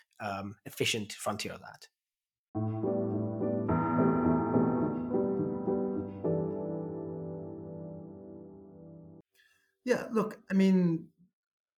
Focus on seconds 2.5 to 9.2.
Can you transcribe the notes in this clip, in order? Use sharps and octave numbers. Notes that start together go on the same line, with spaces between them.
A2
G3 B3 D4
A2
G3 B3 D4
E2
B2 A3 C4 G4
E2
B2 A3 C4 G4
D3
G3 B3
D3
G3 B3
G2
E3 G3 D4 A4